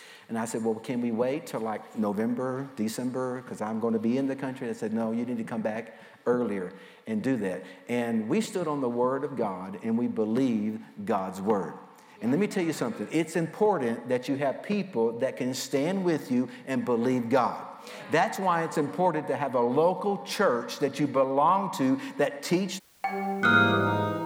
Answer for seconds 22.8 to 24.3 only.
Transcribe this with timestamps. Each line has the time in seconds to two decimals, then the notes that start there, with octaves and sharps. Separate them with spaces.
23.04 G3 G5
23.43 G#2 E3 A#3 D#6 F6 F#6
23.85 D#4